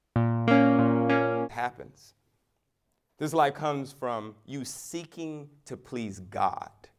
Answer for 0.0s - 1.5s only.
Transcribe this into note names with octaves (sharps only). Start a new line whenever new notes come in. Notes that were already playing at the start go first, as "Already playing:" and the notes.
A#2
A#3 C#4
A#2
A#3 C#4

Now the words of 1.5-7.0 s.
happens. This life comes from you seeking to please God,